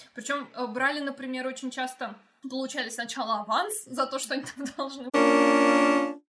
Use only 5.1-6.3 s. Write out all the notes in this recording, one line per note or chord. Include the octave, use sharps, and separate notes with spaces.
A#3 C#4 D4 F4 A#4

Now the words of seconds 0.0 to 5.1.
Причем э, брали, например, очень часто получали сначала аванс за то, что они там должны